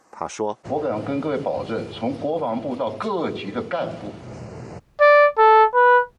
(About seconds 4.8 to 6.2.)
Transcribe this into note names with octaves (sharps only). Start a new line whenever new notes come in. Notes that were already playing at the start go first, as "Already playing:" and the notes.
D5
A4
B4